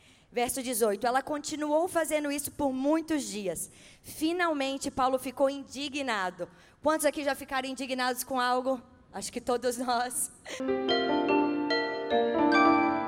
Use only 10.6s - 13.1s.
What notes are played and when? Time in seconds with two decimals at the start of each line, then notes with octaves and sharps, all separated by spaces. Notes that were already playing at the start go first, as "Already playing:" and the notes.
Already playing: C4
10.68 G4
10.88 F4 A#4 E5
11.09 D4
11.29 D4 G4
11.70 A#4 E5
12.10 A#3 D5
12.34 E4
12.38 D4
12.52 G5 D6 G6
12.65 E4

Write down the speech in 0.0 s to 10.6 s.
Verso 18: Ela continuou fazendo isso por muitos dias. Finalmente, Paulo ficou indignado. Quantos aqui já ficaram indignados com algo? Acho que todos nós.